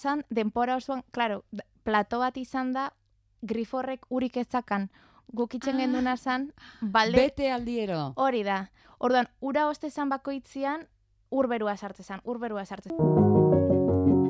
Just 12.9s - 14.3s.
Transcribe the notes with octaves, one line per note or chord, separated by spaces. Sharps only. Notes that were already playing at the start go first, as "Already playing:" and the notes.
Already playing: E4
D#3 F#3
G#2 F#4
D#3 F#3
F#2 C#5
C#3 F#3 C#5
F#2
C#3 F#3